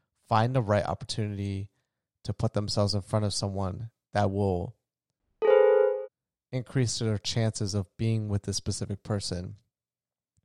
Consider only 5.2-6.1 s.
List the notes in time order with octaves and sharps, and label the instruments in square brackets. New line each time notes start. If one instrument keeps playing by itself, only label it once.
[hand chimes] A4
G#4
C5
B4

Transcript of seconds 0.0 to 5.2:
find the right opportunity to put themselves in front of someone that will